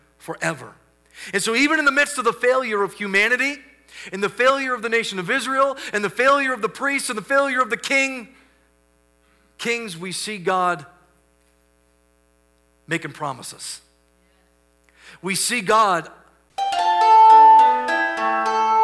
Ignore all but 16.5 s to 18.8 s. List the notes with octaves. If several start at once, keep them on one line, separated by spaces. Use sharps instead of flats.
G5
F4
A5
A4
D4
B3
E4 G5
A3
A4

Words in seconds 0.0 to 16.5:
forever. And so, even in the midst of the failure of humanity, in the failure of the nation of Israel, and the failure of the priests, and the failure of the king, kings, we see God making promises. We see God